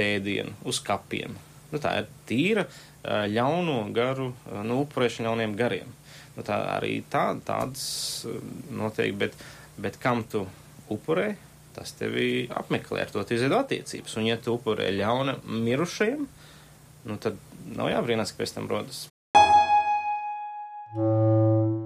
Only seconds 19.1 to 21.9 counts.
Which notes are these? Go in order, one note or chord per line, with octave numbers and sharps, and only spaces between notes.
G#5
A2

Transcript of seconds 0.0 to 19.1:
ēdienu uz kapiem. Nu, tā ir tīra ļauno garu, nu, upurēšana ļauniem gariem. Nu, tā arī tā, tādas eh, notiek, bet, bet kam tu upurē? tas tevi apmeklē, ar to izveido attiecības. Un, ja tu upurē ļauna mirušajiem, nu, tad nav jābrīnās, ka pēc tam rodas